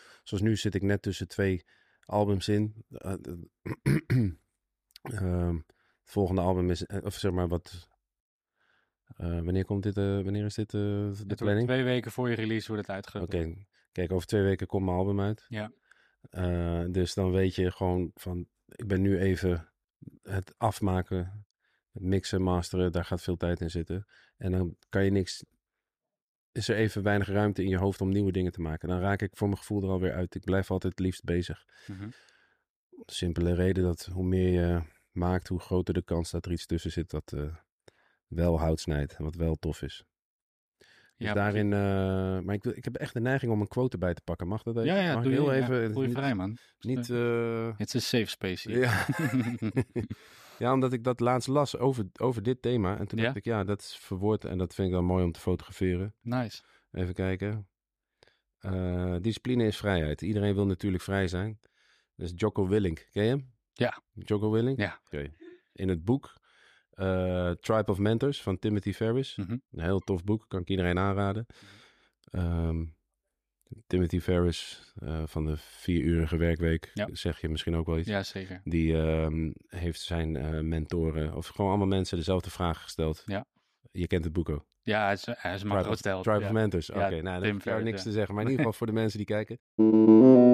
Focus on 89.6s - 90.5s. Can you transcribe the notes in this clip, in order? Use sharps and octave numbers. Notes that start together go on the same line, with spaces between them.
A2
A2
A2
C3
B2